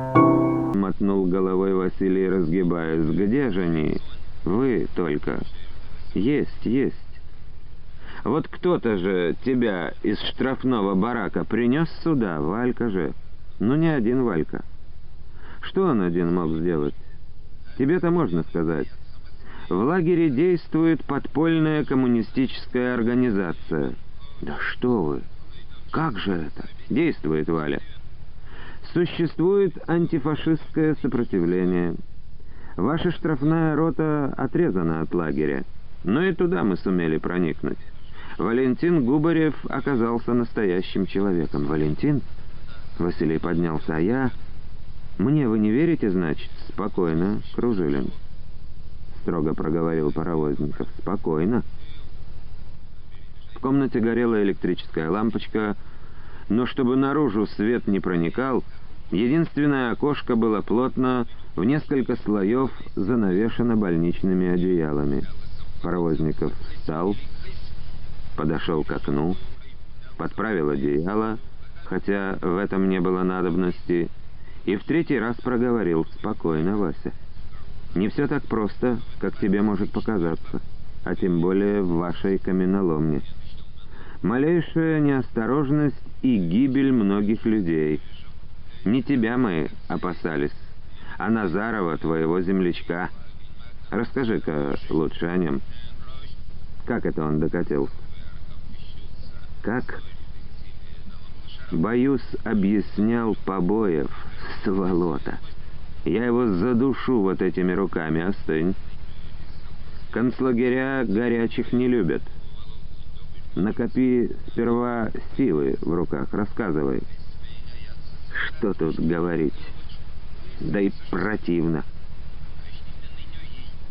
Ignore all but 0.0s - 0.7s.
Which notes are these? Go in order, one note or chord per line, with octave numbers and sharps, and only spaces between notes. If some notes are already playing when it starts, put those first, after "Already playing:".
Already playing: C3
C3 E3 C#6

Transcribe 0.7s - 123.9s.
мотнул головой Василий, разгибаясь. Где же они? Вы только. Есть, есть. Вот кто-то же тебя из штрафного барака принес сюда, Валька же. Ну, не один Валька. Что он один мог сделать? Тебе-то можно сказать. В лагере действует подпольная коммунистическая организация. Да что вы! Как же это? Действует, Валя. Существует антифашистское сопротивление. Ваша штрафная рота отрезана от лагеря. Но и туда мы сумели проникнуть. Валентин Губарев оказался настоящим человеком. Валентин? Василий поднялся. А я... Мне вы не верите, значит? Спокойно, Кружилин.— строго проговорил паровозников. «Спокойно». В комнате горела электрическая лампочка, но чтобы наружу свет не проникал, единственное окошко было плотно в несколько слоев занавешено больничными одеялами. Паровозников встал, подошел к окну, подправил одеяло, хотя в этом не было надобности, и в третий раз проговорил «Спокойно, Вася». Не все так просто, как тебе может показаться, а тем более в вашей каменоломне. Малейшая неосторожность и гибель многих людей. Не тебя мы опасались, а Назарова, твоего землячка. Расскажи-ка лучше о нем. Как это он докатился? Как? Боюсь, объяснял побоев, сволота. Я его задушу вот этими руками, остынь. Концлагеря горячих не любят. Накопи сперва силы в руках, рассказывай. Что тут говорить? Да и противно.